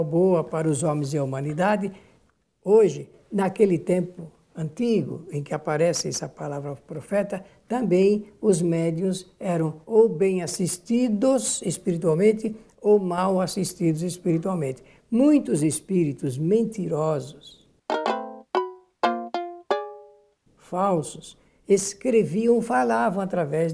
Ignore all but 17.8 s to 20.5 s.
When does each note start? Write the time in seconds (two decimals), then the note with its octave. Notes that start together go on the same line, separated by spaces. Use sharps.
17.90 D#4 A4 A#4
18.06 A3 C4 B4
18.55 F#4 B5
19.03 A#3 F4 C5
19.34 F4
19.71 G#4 D5